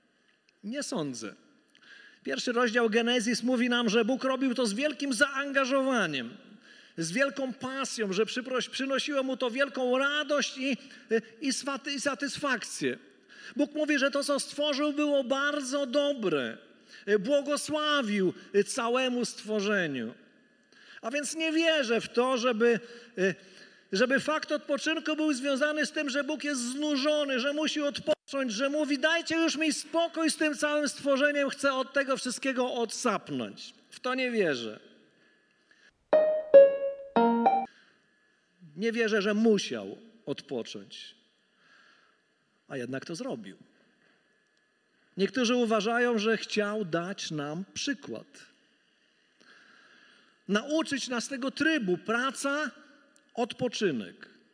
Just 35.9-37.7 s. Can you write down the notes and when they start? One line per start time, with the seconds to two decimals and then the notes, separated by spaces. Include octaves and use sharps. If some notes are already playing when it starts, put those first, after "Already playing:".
36.13 D#5
36.54 C#5
37.16 A#3
37.46 G5